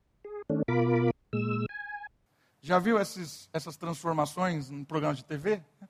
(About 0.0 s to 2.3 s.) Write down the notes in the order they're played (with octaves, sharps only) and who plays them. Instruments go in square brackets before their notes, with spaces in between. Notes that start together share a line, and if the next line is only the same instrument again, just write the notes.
[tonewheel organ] G#4
D#3 A3 C#4 D4
B2 F4 A#4 B5 D6
A#2 G#3 E6
G#5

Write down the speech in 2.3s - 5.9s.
Já viu esses, essas transformações no programa de TV?